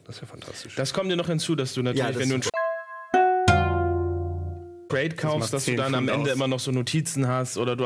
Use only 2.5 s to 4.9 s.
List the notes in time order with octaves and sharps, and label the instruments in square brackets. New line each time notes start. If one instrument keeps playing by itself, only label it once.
[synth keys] E5 C6 G#6
[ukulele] F#4
[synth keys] F2 D3 [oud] F4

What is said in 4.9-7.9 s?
Trade kaufst, dass du 10 dann am Ende immer noch so Notizen hast oder du